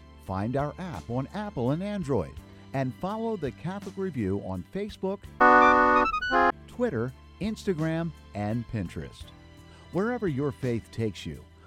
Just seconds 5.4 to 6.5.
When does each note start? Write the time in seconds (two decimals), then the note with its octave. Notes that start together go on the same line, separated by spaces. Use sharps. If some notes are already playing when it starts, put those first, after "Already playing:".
Already playing: B3 D4 F#4
5.61 D6
5.96 D#6
6.05 E6
6.13 D#6
6.22 F#6
6.31 C4 F4 G#4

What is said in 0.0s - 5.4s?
Find our app on Apple and Android and follow the Catholic Review on Facebook,